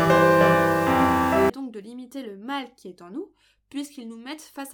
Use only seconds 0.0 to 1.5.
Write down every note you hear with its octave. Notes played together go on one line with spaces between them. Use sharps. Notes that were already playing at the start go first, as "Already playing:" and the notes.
Already playing: E3 G3 D5
C5
E3 D5
F2
G3 E5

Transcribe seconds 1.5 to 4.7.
donc de limiter le mal qui est en nous, puisqu'ils nous mettent face